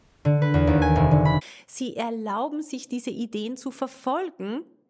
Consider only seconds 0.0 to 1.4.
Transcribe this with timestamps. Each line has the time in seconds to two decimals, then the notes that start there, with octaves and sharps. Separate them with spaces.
0.25 D3
0.42 B4
0.54 E2
0.67 D#2
0.82 G#5
0.96 F1
1.11 D3
1.25 B5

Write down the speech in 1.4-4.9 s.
Sie erlauben sich diese Ideen zu verfolgen,